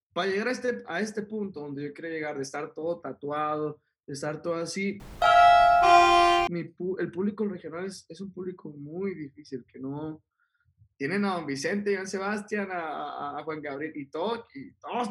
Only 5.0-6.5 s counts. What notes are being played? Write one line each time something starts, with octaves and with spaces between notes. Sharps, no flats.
E5 F5 G#5 F6
F4 G4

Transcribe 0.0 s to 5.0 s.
para llegar a este, a este punto donde yo quiero llegar, de estar todo tatuado, estar todo así.